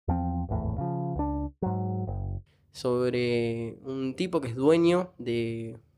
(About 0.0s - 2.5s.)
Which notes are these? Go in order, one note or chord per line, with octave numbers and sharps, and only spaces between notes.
E2 F3 C4
D1 G#1 E2 A2
C#3 F3
C#2 D4
G#2 F#3
F#1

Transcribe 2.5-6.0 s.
sobre un tipo que es dueño de